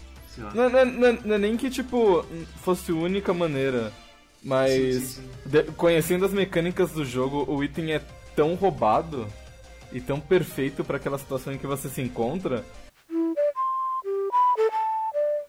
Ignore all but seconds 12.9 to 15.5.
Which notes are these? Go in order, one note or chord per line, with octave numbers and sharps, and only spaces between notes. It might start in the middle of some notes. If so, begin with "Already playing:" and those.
E4
D5
C6
G4
B5
A4
A5
D5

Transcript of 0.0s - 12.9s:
Sei lá. Não, não, não, não é nem que, tipo, fosse a única maneira, mas Sim, sim, sim. de- conhecendo as mecânicas do jogo, o item é tão roubado e tão perfeito pra aquela situação em que você se encontra